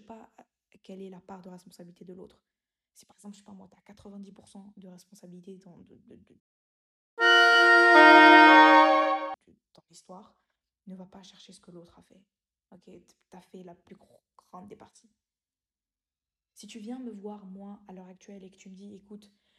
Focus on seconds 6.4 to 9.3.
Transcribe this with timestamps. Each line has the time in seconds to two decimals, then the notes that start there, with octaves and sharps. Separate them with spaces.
7.20 F4 A#4 F#6
7.58 F4
7.95 D#4
8.49 C#5 G5